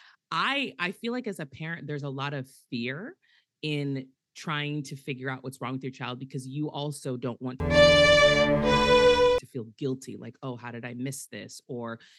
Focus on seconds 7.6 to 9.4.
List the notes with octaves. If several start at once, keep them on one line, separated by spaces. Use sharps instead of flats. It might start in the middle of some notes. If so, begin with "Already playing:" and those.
Already playing: E2 D3
D5
D2 D3
B4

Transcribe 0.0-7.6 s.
i i feel like as a parent there's a lot of fear in trying to figure out what's wrong with your child because you also don't want